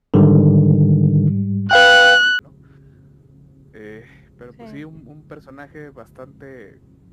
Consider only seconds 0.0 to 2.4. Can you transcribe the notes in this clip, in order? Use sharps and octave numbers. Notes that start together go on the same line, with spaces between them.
G#2 D3 D#3 G3
B4 F5 G5 F#6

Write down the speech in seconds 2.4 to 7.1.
¿no? Eh, pero pues Sí. un, un personaje bastante